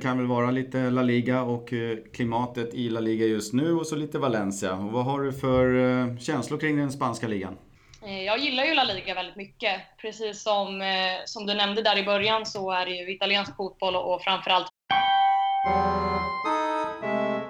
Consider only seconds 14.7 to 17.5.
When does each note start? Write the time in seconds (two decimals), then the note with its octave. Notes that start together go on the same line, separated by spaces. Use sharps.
14.91 G5 B5 C#6
15.65 E2 F#3 G3 C6
16.45 D#4 E4 A4 D#6
17.02 C3 G#3 A3 E5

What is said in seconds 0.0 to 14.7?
kan väl vara lite La Liga och eh, klimatet i La Liga just nu och så lite Valencia. Och vad har du för eh, känslor kring den spanska ligan? Eh, jag gillar ju La Liga väldigt mycket. Precis som, som du nämnde där i början så är det ju italiensk fotboll och framförallt